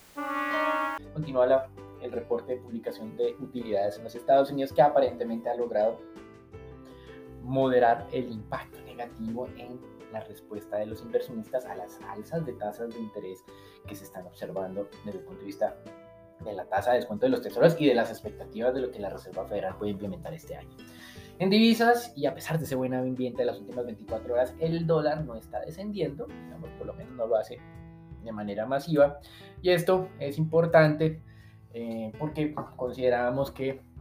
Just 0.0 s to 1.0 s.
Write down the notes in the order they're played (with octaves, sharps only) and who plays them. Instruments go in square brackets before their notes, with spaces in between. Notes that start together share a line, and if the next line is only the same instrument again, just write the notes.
[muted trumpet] C#4 [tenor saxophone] D4
[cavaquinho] D#4 C6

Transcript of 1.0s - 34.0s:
Continúa el reporte de publicación de utilidades en los Estados Unidos que aparentemente ha logrado moderar el impacto negativo en la respuesta de los inversionistas a las alzas de tasas de interés que se están observando desde el punto de vista de la tasa de descuento de los tesoros y de las expectativas de lo que la Reserva Federal puede implementar este año. En divisas, y a pesar de ese buen ambiente de las últimas 24 horas, el dólar no está descendiendo, digamos, por lo menos no lo hace de manera masiva. Y esto es importante eh, porque consideramos que